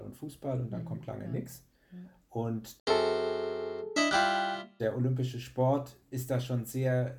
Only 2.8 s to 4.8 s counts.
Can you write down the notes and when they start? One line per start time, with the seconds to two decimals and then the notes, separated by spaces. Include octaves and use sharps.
2.87 F#2 C4 G#4 A4
3.96 D4 E4 D#5 E5
4.11 G3 E4 F4 G5 F#6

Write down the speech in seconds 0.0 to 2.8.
und Fußball und dann mhm, kommt lange ja. nichts. Und